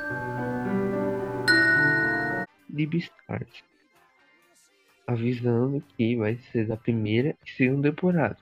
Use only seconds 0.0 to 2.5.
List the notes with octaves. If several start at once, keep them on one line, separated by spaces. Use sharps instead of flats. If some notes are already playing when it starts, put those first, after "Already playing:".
Already playing: D4 G6
B2
B3
G3
D4
B2
E4 F#6 A#6
D3
A#3
F#3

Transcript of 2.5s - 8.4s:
de Beastars. Avisando que vai ser da primeira e segunda temporada.